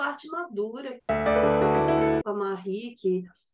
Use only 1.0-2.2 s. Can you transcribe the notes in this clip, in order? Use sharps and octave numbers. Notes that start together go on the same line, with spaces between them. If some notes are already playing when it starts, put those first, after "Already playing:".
D2 E5
D2 D5
B4
D3
D3 F#4
D2 E4
E4
D2 A4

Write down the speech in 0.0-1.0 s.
a arte madura